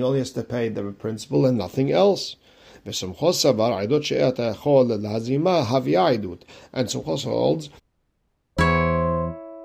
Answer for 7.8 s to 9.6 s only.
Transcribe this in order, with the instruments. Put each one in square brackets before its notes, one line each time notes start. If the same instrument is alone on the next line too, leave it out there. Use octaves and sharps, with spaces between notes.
[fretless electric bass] E2 [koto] E4 C#5 [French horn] C5